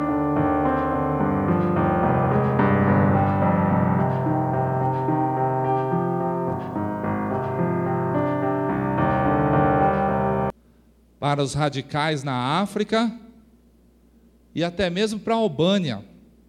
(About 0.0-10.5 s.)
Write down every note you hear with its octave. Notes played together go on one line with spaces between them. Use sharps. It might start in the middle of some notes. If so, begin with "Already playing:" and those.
Already playing: D#2 D4
D3
D#2
C4
D3
G2
F3
D#2
F1
G#3
G2
G1
G3
F2
F1
C3
D#3
C3
C3
D#3
C3
G4
F3
C3
G#1
G#2
G#1
C3
F3
C3
D4
C3
C2
D#2
D3
D#2
G3
C3